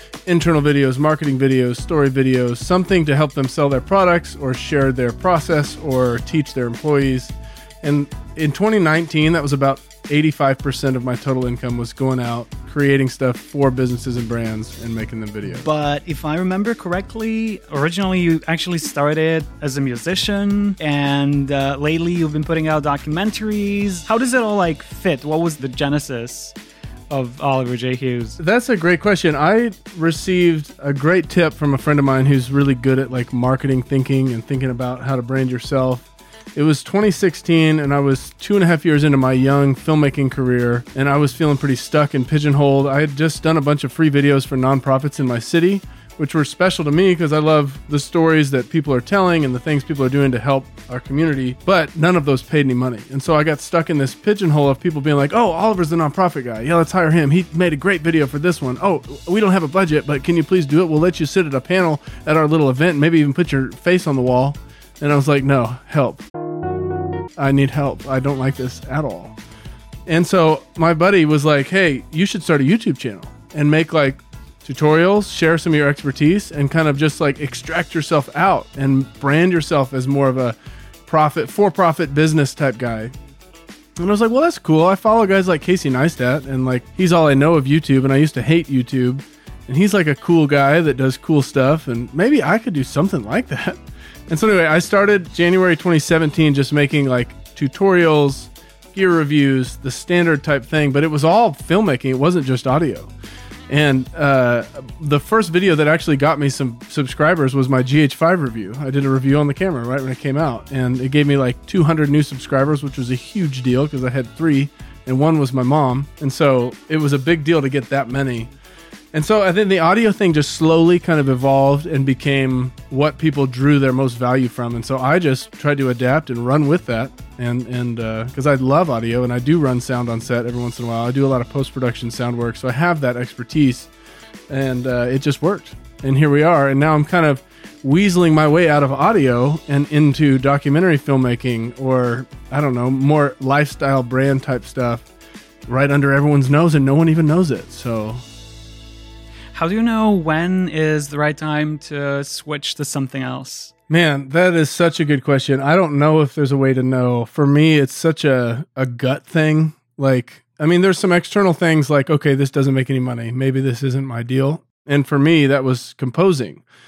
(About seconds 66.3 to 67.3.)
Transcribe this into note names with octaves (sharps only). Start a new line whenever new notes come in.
D#3 F4
F#2 F#4
F#2 F#4
A#4